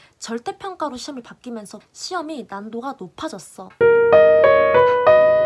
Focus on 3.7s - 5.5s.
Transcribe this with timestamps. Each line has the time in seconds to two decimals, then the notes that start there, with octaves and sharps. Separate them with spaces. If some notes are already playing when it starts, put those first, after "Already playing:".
3.81 A#4
4.12 D#5
4.44 C#5
4.74 B4
5.07 D#5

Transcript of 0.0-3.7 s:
절대평가로 시험이 바뀌면서 시험이 난도가 높아졌어.